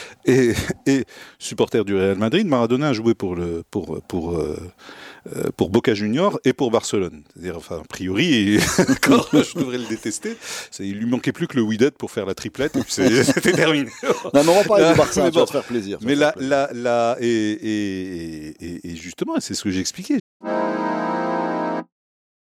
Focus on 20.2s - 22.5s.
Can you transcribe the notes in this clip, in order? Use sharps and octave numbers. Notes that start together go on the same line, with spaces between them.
F3 G#3 A#3 C4 D#4 E4